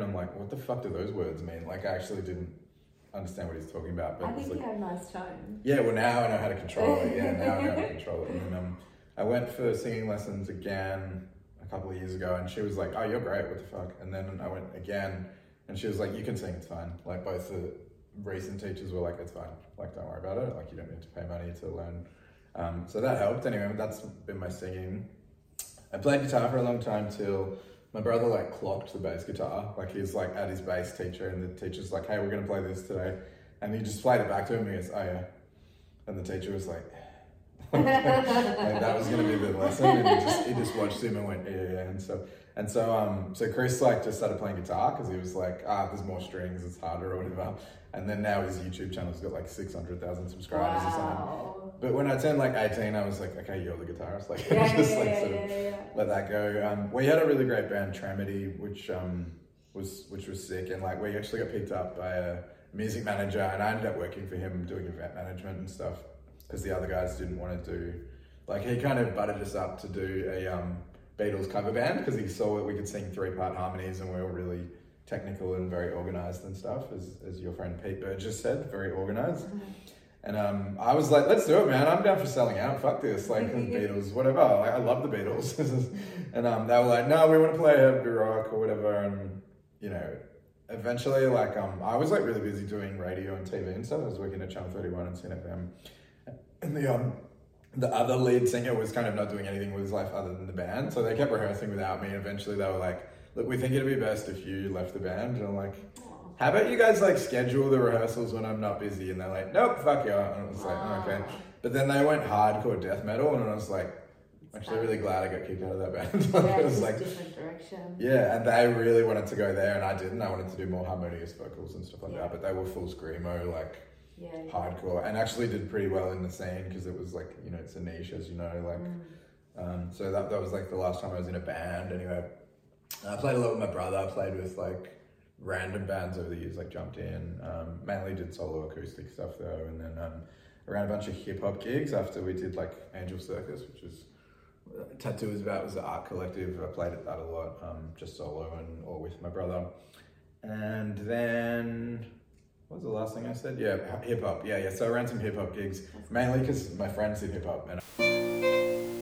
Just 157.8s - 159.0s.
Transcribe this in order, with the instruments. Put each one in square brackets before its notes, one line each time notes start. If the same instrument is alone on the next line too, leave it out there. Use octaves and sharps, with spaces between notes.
[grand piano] A#2 F3 D4 F4 [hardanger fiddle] D5
[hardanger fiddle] C5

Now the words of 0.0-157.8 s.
I'm like, what the fuck do those words mean? Like, I actually didn't understand what he's talking about. But I think like, you have nice tone. yeah, well, now I know how to control it. Yeah, now I know how to control it. And um, I went for singing lessons again couple of years ago, and she was like, "Oh, you're great. What the fuck?" And then I went again, and she was like, "You can sing. It's fine." Like both the recent teachers were like, "It's fine. Like, don't worry about it. Like, you don't need to pay money to learn." Um, so that helped. Anyway, that's been my singing. I played guitar for a long time till my brother like clocked the bass guitar. Like he's like at his bass teacher, and the teacher's like, "Hey, we're gonna play this today," and he just played it back to him. And he goes, "Oh yeah," and the teacher was like, like that was gonna be the lesson, and he just he just watched him and went, "Yeah, yeah," yeah. and so and so um so Chris like just started playing guitar because he was like, "Ah, there's more strings, it's harder or whatever," and then now his YouTube channel's got like six hundred thousand subscribers or something. But when I turned like 18, I was like, okay, you're the guitarist. Like, Yeah, just yeah, like yeah, sort of let that go. Um, we had a really great band, Tramity, which um, was which was sick, and like we actually got picked up by a music manager, and I ended up working for him doing event management and stuff because the other guys didn't want to do. Like he kind of butted us up to do a um, Beatles cover band because he saw that we could sing three part harmonies, and we were really technical and very organized and stuff, as, as your friend Pete Burgess said, very organized. And um, I was like, let's do it, man. I'm down for selling out. Fuck this. Like, the Beatles, whatever. Like, I love the Beatles. and um, they were like, no, we want to play heavy rock or whatever. And, you know, eventually, like, um, I was like really busy doing radio and TV and stuff. I was working at Channel 31 and SYN FM. And the, um, the other lead singer was kind of not doing anything with his life other than the band. So they kept rehearsing without me. And eventually they were like, look, we think it'd be best if you left the band. And I'm like, how about you guys like schedule the rehearsals when I'm not busy? And they're like, nope, fuck you. And I was like, Wow. okay. But then they went hardcore death metal, and I was like, actually really glad I got kicked out of that band. Yeah, I was like, different direction. yeah, and they really wanted to go there, and I didn't. I wanted to do more harmonious vocals and stuff like Yeah. that. But they were full screamo, like Yeah. yeah. hardcore, and actually did pretty well in the scene because it was like, you know, it's a niche, as you know, like. Mm. Um, so that, that was like the last time I was in a band. Anyway, I played a lot with my brother. I played with like random bands over the years, like jumped in. Um, mainly did solo acoustic stuff though, and then um, around a bunch of hip hop gigs after we did like Angel Circus, which is Tattoo is about was an art collective. I played at that a lot, um, just solo and or with my brother. And then what was the last thing I said? Yeah, hip hop. Yeah, yeah. So I ran some hip hop gigs mainly because my friends did hip hop, and